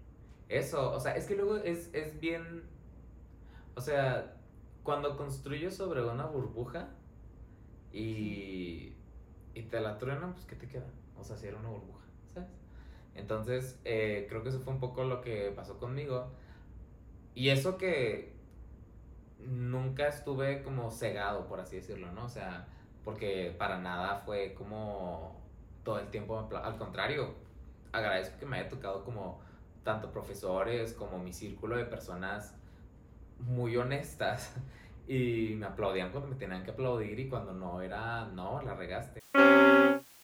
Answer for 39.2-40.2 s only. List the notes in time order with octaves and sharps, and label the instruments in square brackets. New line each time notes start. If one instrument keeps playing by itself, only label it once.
[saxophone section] C3 C#4